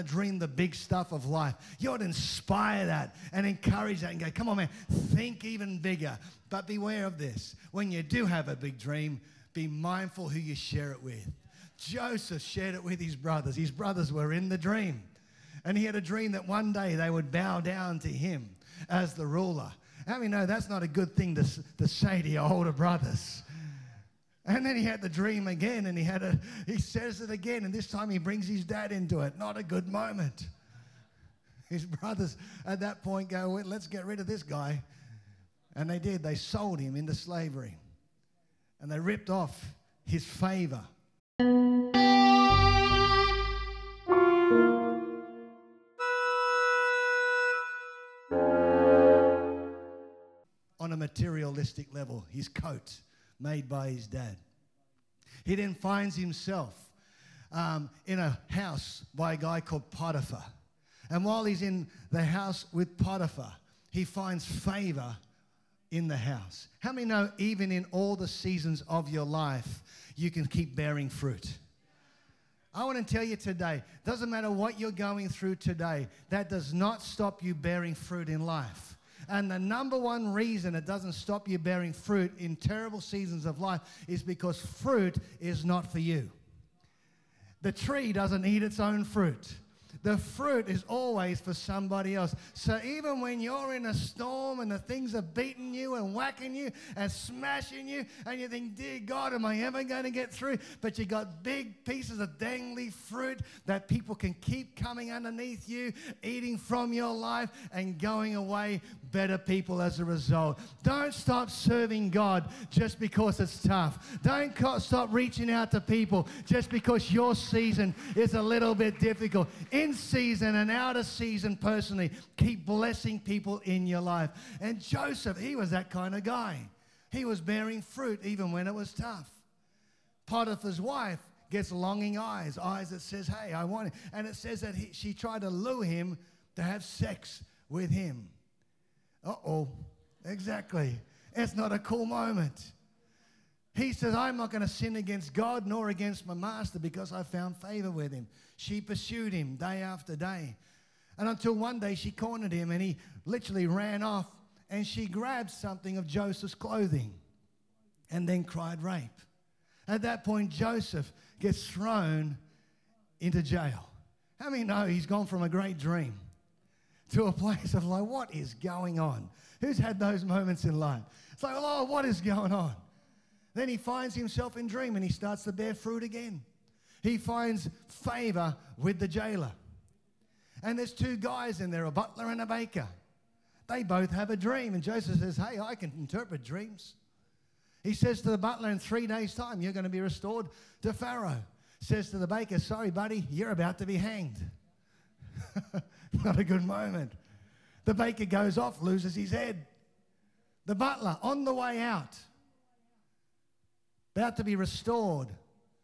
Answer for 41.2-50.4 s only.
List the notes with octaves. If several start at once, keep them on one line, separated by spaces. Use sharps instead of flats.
B3
B3 G4
F#1
G#1
F4 F#4 C#6
A#3 E4
B4 E6
F2 C#4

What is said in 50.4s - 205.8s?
on a materialistic level, his coat made by his dad. He then finds himself um, in a house by a guy called Potiphar. And while he's in the house with Potiphar, he finds favor in the house. How many know, even in all the seasons of your life, you can keep bearing fruit? I want to tell you today, doesn't matter what you're going through today, that does not stop you bearing fruit in life. And the number one reason it doesn't stop you bearing fruit in terrible seasons of life is because fruit is not for you. The tree doesn't eat its own fruit. The fruit is always for somebody else. So even when you're in a storm and the things are beating you and whacking you and smashing you, and you think, Dear God, am I ever going to get through? But you got big pieces of dangly fruit that people can keep coming underneath you, eating from your life, and going away better people as a result. Don't stop serving God just because it's tough. Don't stop reaching out to people just because your season is a little bit difficult. In season and out of season, personally, keep blessing people in your life. And Joseph, he was that kind of guy. He was bearing fruit even when it was tough. Potiphar's wife gets longing eyes, eyes that says, "Hey, I want it," and it says that he, she tried to lure him to have sex with him. Uh oh, exactly. It's not a cool moment. He says, I'm not going to sin against God nor against my master because I found favor with him. She pursued him day after day. And until one day she cornered him and he literally ran off and she grabbed something of Joseph's clothing and then cried rape. At that point, Joseph gets thrown into jail. How many know he's gone from a great dream to a place of like, what is going on? Who's had those moments in life? It's like, oh, what is going on? Then he finds himself in dream and he starts to bear fruit again. He finds favor with the jailer. And there's two guys in there, a butler and a baker. They both have a dream. And Joseph says, Hey, I can interpret dreams. He says to the butler, In three days' time, you're going to be restored to Pharaoh. Says to the baker, Sorry, buddy, you're about to be hanged. Not a good moment. The baker goes off, loses his head. The butler, on the way out, about to be restored